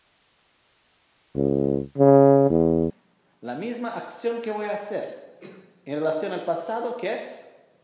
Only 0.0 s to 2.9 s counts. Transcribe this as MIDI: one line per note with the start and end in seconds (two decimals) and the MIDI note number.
1.36 1.80 37
1.98 2.46 49
2.50 2.87 40